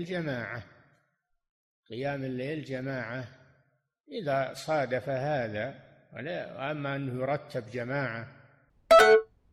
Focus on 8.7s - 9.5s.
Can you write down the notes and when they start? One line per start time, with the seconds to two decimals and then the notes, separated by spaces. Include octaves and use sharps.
8.91 E5
8.99 A3 F#5